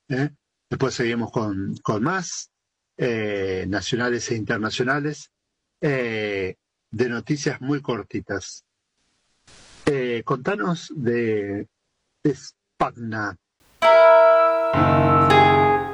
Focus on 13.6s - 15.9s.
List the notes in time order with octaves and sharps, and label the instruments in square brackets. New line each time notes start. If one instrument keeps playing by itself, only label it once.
[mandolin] E4 A#4 [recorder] E6
[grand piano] F#1 D#3
[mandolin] G#4